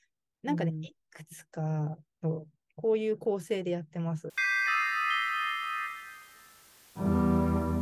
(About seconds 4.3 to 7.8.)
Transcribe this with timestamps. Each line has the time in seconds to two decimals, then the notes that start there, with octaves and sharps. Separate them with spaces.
4.37 D6 G6 B6 C7 D#7
4.66 D#6 E6 G6 A6 A#6 C7
5.07 B6 G7
6.97 E2 G3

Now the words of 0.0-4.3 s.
なんかね、うんいくつかと、こういう構成でやってます。